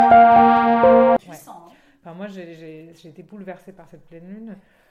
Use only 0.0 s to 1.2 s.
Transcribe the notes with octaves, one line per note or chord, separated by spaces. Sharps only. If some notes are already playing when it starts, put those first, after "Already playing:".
Already playing: A#3 G5
F5
G5
C5